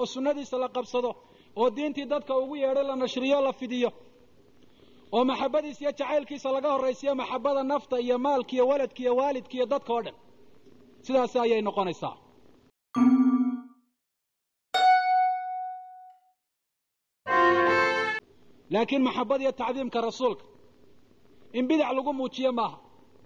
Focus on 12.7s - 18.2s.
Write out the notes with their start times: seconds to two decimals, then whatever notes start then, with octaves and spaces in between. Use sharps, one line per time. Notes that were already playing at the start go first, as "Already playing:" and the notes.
12.95 B3 C4 D6
14.74 F#5
17.28 A#3 C4 F4 F#4 C5
17.67 A4